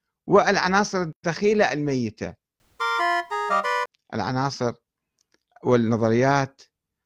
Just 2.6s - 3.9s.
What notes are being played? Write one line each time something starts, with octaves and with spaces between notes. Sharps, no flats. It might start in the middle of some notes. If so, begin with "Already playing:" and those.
A#4 C6 D6
F4 B5 C6
G#4 A#5
G3 G4 D#5 F5
B4 D5 B5 C6